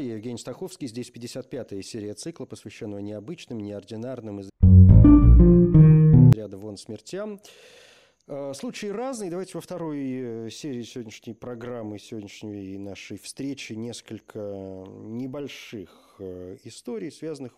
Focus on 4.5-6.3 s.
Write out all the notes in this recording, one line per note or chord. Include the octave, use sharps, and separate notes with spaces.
F#2
A1
D4
A#1
F3
D#3
B2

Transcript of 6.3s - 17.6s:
ряда вон смертям. Э, случаи разные. Давайте во второй э, серии сегодняшней программы, сегодняшней нашей встречи несколько небольших э, историй, связанных,